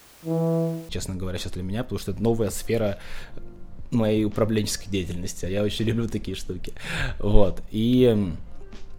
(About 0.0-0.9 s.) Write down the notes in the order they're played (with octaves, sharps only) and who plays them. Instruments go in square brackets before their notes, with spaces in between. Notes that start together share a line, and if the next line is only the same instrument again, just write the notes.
[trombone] E3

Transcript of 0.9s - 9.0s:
честно говоря, сейчас для меня, потому что это новая сфера моей управленческой деятельности, а я очень люблю такие штуки. Вот. И,